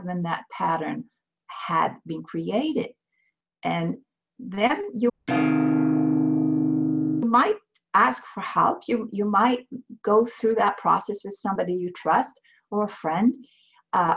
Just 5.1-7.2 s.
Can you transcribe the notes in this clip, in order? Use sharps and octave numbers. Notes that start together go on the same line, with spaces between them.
C3 D#3 F5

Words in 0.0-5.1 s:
when that pattern had been created. And then you